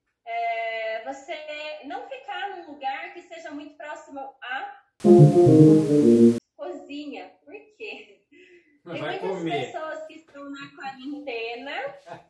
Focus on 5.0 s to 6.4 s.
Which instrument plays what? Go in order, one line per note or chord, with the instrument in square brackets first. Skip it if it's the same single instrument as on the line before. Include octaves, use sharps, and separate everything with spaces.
[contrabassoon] F3 [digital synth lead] G#3
[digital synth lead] D3
[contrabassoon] F3
[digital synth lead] C3 [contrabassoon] D#3
[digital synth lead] D3
G#3
[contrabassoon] D3
A#2
A#2